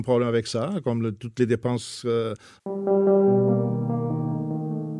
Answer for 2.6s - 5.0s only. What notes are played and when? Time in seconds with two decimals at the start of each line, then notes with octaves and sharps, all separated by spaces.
2.66 G3
2.87 G3
3.07 G3
3.27 B2
3.48 A#3
3.68 D#3
3.90 A#3
4.10 D#3
4.31 A3
4.51 D#3
4.71 A3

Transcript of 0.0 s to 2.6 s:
problème avec ça, comme le- toutes les dépenses euh,